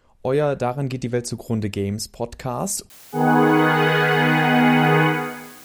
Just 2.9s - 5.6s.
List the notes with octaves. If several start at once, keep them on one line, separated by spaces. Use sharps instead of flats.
D#3 B3 G#4 F#5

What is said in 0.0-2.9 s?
euer Daran geht die Welt zugrunde Games Podcast.